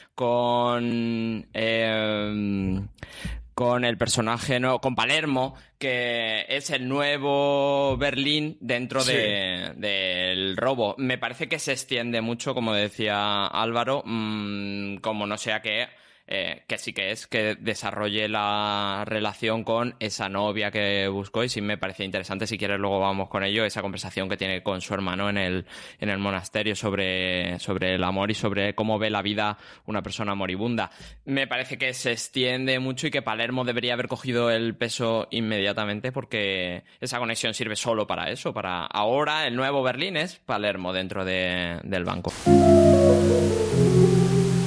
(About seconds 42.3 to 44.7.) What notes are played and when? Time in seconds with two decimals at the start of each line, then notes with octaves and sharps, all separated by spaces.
42.46 F#2 D#3 G#3 C#4 F4 F5
42.62 E5
42.77 D#5
42.93 C#5
43.09 B4
43.30 A#4
43.50 A4
43.71 D2 C3 F3 G#4
43.87 F#4
44.03 G4
44.19 G4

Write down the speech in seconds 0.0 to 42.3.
con eh, con el personaje, no, con Palermo, que es el nuevo Berlín dentro de, del robo. Me parece que se extiende mucho, como decía Álvaro, mmm, como no sea que eh, que sí que es que desarrolle la relación con esa novia que buscó y sí me parece interesante, si quieres luego vamos con ello, esa conversación que tiene con su hermano en el, en el monasterio sobre, sobre el amor y sobre cómo ve la vida una persona moribunda. Me parece que se extiende mucho y que Palermo debería haber cogido el peso inmediatamente porque esa conexión sirve solo para eso, para ahora el nuevo Berlín es Palermo dentro de, del banco.